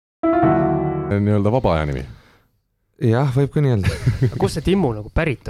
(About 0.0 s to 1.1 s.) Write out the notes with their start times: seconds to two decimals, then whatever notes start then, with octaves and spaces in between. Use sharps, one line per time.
0.23 E4
0.33 F4
0.42 D#2 D3 F#3 E4 F#4